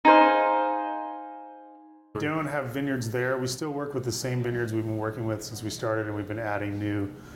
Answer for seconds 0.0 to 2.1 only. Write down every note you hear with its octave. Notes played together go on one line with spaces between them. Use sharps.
D#4 G#4 C5 F5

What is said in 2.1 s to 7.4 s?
We don't have vineyards there. We still work with the same vineyards we've been working with since we started, and we've been adding new